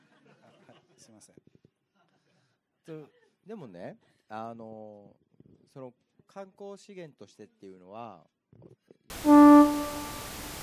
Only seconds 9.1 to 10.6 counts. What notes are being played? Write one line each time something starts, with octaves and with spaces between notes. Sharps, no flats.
D4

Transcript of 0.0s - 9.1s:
はい。はいすみません。とでもねあのその観光資源としてっていうのは